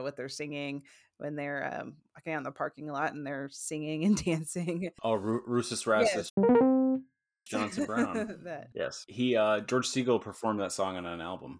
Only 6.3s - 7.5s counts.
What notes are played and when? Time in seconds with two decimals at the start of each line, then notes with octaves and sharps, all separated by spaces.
6.37 G3
6.43 A#4
6.49 B3
6.55 A#4
6.61 C4